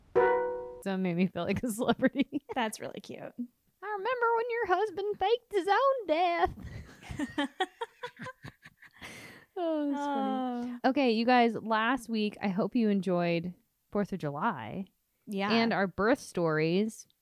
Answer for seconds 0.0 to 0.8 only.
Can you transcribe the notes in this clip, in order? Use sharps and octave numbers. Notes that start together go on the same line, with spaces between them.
F#4 A#4 B4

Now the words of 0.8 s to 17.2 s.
So it made me feel like a celebrity. That's really cute. I remember when your husband faked his own death. oh, that's funny. Oh. Okay, you guys, last week, I hope you enjoyed 4th of July yeah. and our birth stories.